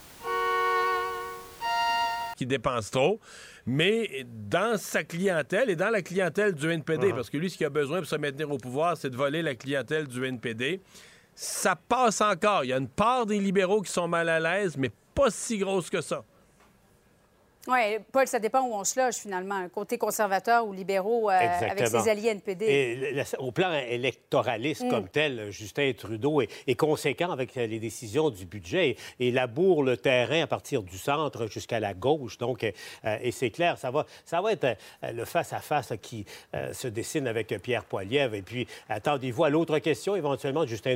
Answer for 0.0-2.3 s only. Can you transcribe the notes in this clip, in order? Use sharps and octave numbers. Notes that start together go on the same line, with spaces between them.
F#4 A#4
F5 A#5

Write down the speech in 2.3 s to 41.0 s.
qu'il dépense trop. Mais dans sa clientèle et dans la clientèle du NPD, Uh-huh. parce que lui, ce qu'il a besoin pour se maintenir au pouvoir, c'est de voler la clientèle du NPD, ça passe encore. Il y a une part des libéraux qui sont mal à l'aise, mais pas si grosse que ça. Oui, Paul, ça dépend où on se loge finalement, côté conservateur ou libéraux euh, avec ses alliés NPD. Et au plan électoraliste Mm. comme tel, Justin Trudeau est, est conséquent avec euh, les décisions du budget et, et laboure le terrain à partir du centre jusqu'à la gauche. Donc, euh, et c'est clair, ça va, ça va être euh, le face-à-face qui se dessine avec Pierre Poilievre. Et puis, attendez-vous à l'autre question éventuellement de Justin